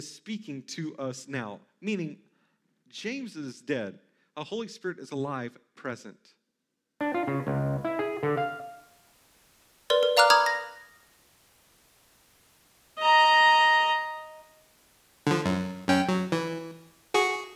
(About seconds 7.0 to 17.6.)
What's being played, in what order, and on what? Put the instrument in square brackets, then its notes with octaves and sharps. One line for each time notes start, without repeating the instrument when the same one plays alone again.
[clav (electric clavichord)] D4
F4
C#3
C#2
E4
G#4
D3
F5
[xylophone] A#4 B4 D5 C6
A#4
D5 F5 A#5 D6 F6 F#6
A#5 B5 D6 D#6 F6 G#6
A#6
[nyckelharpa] D#5 A#5
[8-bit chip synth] D3 F3
F#2
F#2 C#4 G5
F#3
E3
F#4 G#4 C#6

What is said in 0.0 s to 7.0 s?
is speaking to us now, meaning James is dead. The Holy Spirit is alive, present.